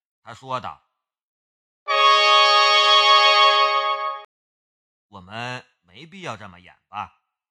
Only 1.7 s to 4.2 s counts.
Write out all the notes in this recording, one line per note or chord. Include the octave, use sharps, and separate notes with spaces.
G#4 C#5 D#5 C#6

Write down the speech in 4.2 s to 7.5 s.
：“我们没必要这么演吧？